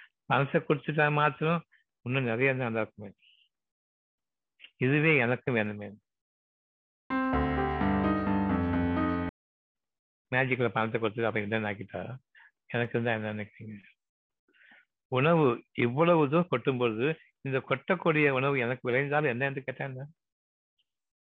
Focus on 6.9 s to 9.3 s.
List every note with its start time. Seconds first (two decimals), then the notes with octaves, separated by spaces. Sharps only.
7.10 C4
7.33 D2
7.57 G4
7.81 G2
8.04 D#4
8.27 G2
8.49 F2
8.73 F2
8.96 D#4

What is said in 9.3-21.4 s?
மேஜிக்ல பணத்தை கொடுத்து அப்ப என்ன ஆக்கிட்டா? எனக்கு இருந்தா என்ன நினைக்கிறீங்க? உணவு இவ்வளவு தூரம் கொட்டும் பொழுது இந்த கொட்டக்கூடிய உணவு எனக்கு விளைந்தாலும் என்ன என்று கேட்டேன்